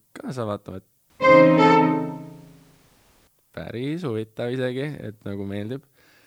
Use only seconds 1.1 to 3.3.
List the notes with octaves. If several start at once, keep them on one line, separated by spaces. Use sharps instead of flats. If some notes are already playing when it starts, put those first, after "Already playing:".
C#3 E3 C4 D#4 C5
A4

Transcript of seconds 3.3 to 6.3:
päris huvitav isegi, et nagu meeldib